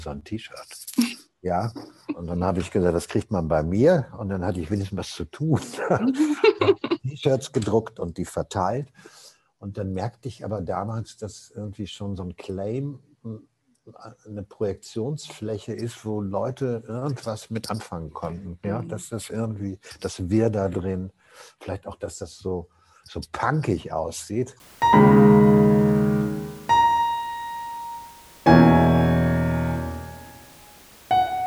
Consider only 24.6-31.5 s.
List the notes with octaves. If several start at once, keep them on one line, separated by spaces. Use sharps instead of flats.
A#5
D#2 C#3 G#3 D#4 B5
A#5
E2 B2 A#3 C#4 E4 G#5
F#5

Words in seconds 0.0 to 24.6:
so ein T-Shirt? Ja, und dann habe ich gesagt, das kriegt man bei mir. Und dann hatte ich wenigstens was zu tun. T-Shirts gedruckt und die verteilt. Und dann merkte ich aber damals, dass irgendwie schon so ein Claim hm, eine Projektionsfläche ist, wo Leute irgendwas mit anfangen konnten. Ja, mhm. dass das irgendwie, dass wir da drin, vielleicht auch, dass das so so punkig aussieht.